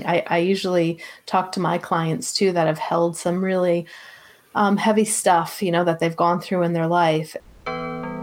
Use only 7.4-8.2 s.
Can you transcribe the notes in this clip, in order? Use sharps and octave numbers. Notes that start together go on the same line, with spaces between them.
E3 B3 B4
G3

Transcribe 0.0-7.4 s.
I, I usually talk to my clients too that have held some really um, heavy stuff, you know, that they've gone through in their life.